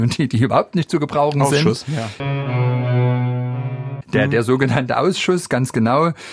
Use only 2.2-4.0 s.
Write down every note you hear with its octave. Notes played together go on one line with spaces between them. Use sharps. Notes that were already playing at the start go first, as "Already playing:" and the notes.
Already playing: C#3
B2
B2
C#3